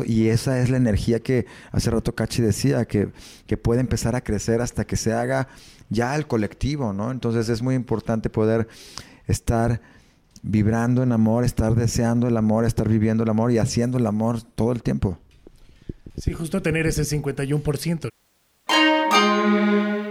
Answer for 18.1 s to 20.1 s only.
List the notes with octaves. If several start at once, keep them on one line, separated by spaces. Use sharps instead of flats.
D#4 C#5 A#5 C6
G#3 F4 G5 D#6